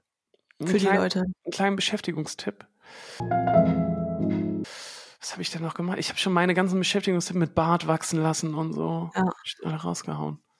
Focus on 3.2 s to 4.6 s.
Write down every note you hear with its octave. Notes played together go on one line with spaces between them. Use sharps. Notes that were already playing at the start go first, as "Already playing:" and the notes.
Already playing: C2 A#2 F3 G#5
F5
F5
F2 E3 G#3 E5
G#1 G#2 F3 G#3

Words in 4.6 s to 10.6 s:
Was habe ich denn noch gemacht? Ich habe schon meine ganzen Beschäftigungstipps mit Bart wachsen lassen und so. Ja. Alle rausgehauen.